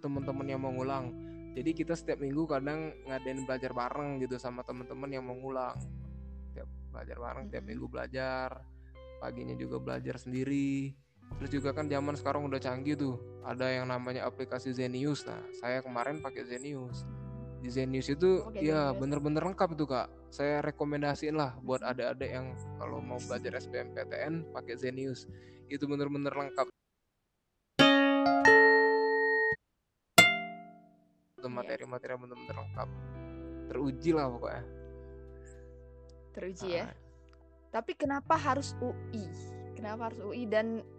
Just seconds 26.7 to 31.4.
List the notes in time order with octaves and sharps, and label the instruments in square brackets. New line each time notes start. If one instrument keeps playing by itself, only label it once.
[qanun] C#4 D#5
[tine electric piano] F5
[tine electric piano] A4 A5 [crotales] A#6
[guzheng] F5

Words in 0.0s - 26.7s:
teman-teman yang mau ngulang. Jadi kita setiap minggu kadang ngadain belajar bareng gitu sama teman-teman yang mau ngulang. Tiap belajar bareng tiap Mhm. minggu belajar. Paginya juga belajar sendiri. Terus juga kan zaman sekarang udah canggih tuh. Ada yang namanya aplikasi Zenius. Nah saya kemarin pakai Zenius di Zenius itu Oke, ya Zenius. bener-bener lengkap itu kak saya rekomendasiin lah buat adik-adik yang kalau mau belajar SBMPTN pakai Zenius itu bener-bener lengkap